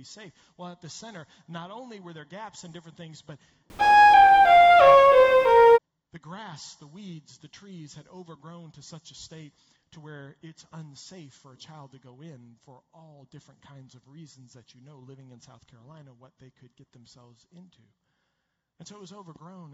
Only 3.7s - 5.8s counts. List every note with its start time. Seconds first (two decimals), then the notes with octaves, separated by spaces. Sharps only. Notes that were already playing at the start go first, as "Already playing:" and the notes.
3.81 G#5
4.14 G5
4.48 F5
4.81 C#5
5.14 C5
5.48 A#4